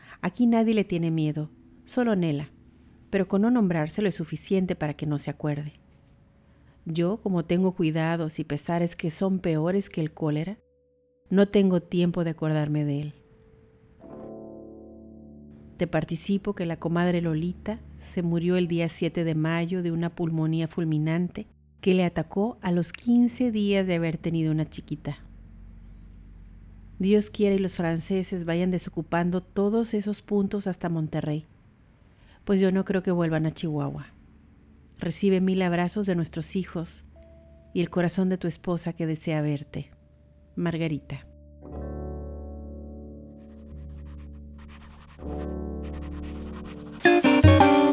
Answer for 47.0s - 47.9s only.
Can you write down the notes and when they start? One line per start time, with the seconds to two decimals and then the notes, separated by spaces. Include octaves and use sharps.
47.05 D4 F4 G#6
47.24 C4 D4 A#4
47.44 F#2 D#4 C#5
47.60 C#4 D4 G4 G5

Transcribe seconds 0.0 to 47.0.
aquí nadie le tiene miedo, solo Nela, pero con no nombrárselo es suficiente para que no se acuerde. Yo, como tengo cuidados y pesares que son peores que el cólera, no tengo tiempo de acordarme de él. Te participo que la comadre Lolita se murió el día 7 de mayo de una pulmonía fulminante que le atacó a los 15 días de haber tenido una chiquita. Dios quiere y los franceses vayan desocupando todos esos puntos hasta Monterrey, pues yo no creo que vuelvan a Chihuahua. Recibe mil abrazos de nuestros hijos y el corazón de tu esposa que desea verte. Margarita.